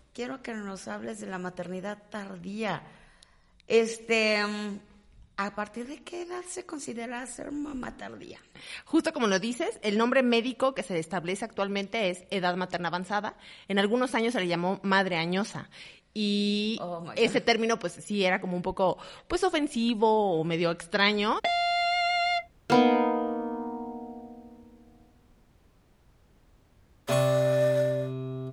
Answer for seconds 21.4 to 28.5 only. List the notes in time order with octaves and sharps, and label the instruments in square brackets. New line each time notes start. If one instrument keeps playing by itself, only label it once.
[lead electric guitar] F5
[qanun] A#3 B3 D#4
[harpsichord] C3 C#6 [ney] D5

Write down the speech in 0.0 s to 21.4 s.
quiero que nos hables de la maternidad tardía. Este, mm, ¿A partir de qué edad se considera ser mamá tardía? Justo como lo dices, el nombre médico que se establece actualmente es edad materna avanzada. En algunos años se le llamó madre añosa. Y oh ese término, pues sí, era como un poco, pues ofensivo o medio extraño.